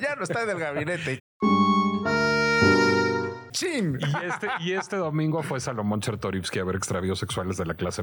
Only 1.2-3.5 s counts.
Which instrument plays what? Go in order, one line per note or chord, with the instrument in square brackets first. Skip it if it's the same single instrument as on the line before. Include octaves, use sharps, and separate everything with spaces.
[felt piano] G2 G3 G#3 [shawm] C#6
[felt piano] D2 E5 F6 [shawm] A#4
[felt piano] G2 B2 G4